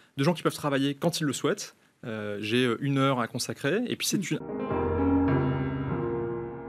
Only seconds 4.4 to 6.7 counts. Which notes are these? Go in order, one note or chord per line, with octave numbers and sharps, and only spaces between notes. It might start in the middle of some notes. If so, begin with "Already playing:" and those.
Already playing: C2 C3 D#3 G3 A#3
G#3
C4
F1 F2 D#3 G3 A#3
C#4
C#2 C3 G3
C2 A#2 F3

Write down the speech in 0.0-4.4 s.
de gens qui peuvent travailler quand ils le souhaitent, j'ai une heure à consacrer, et puis c'est mm.